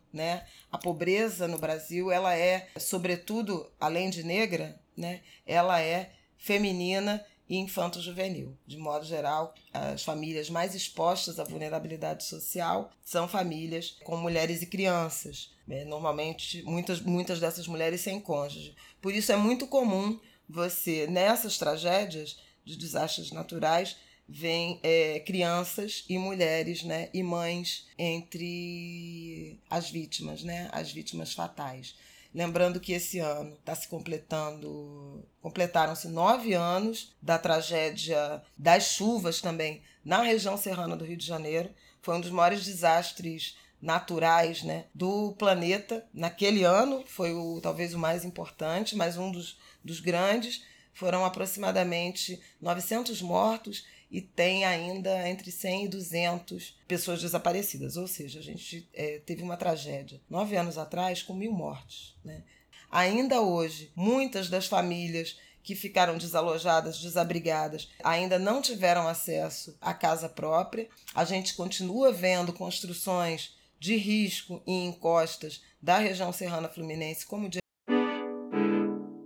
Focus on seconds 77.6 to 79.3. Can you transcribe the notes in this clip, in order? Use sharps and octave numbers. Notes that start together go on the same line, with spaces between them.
B3 D4 G#4 D5
D3 G#3 B3 E4